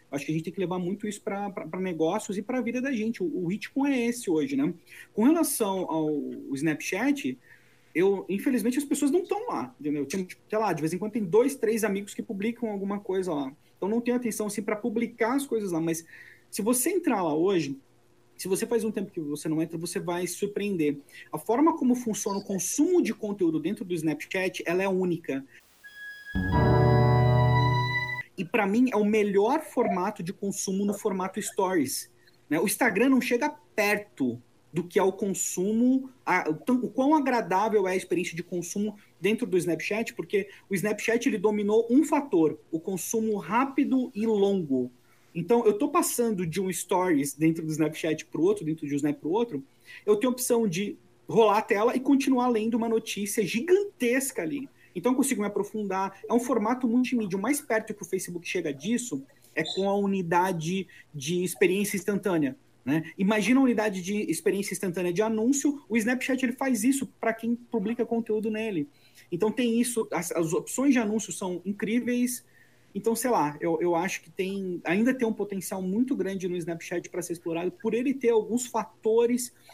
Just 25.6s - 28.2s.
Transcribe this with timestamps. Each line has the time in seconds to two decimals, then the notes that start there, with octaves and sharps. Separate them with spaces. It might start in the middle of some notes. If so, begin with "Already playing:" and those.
25.84 G#6
26.35 F#2
26.52 D#2 B2 D3 A3 B5
27.55 B6